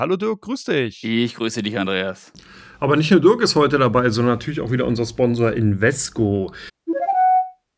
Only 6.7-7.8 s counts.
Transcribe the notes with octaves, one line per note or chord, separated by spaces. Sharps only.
E4
C#5
F5
G5
F#5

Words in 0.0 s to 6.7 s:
Hallo Dirk, grüß dich. Ich grüße dich, Andreas. Aber nicht nur Dirk ist heute dabei, sondern natürlich auch wieder unser Sponsor Invesco.